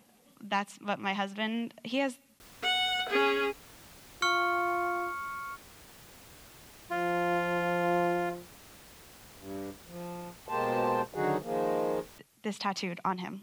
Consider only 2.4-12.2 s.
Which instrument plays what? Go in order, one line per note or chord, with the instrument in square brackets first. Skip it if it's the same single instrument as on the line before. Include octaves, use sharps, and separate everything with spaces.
[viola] F#5
C#4 G#4
[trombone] F4 [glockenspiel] C#6 F6 C#7
[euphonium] F3 [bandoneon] F4
[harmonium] G2
F3
B2 G#3 A#3 G4 C5 A5
D3 D#3 F#3 D#4 F#4 G#4
D#3 F3 G#3 A#3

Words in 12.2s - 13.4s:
this tattooed on him.